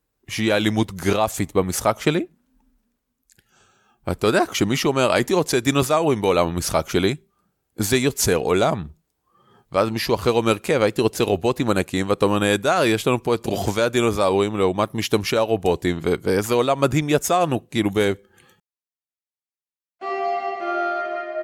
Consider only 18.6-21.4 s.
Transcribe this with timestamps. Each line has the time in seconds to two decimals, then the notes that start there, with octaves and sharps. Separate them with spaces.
20.01 G4 F5
20.60 F4 D#5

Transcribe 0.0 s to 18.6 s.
שיהיה אלימות גרפית במשחק שלי. אתה יודע כשמישהו אומר הייתי רוצה דינוזאורים בעולם המשחק שלי זה יוצר עולם. ואז מישהו אחר אומר כן הייתי רוצה רובוטים ענקיים ואתה אומר נהדר יש לנו פה את רוכבי הדינוזאורים לעומת משתמשי הרובוטים ו- ואיזה עולם מדהים יצרנו כאילו ב-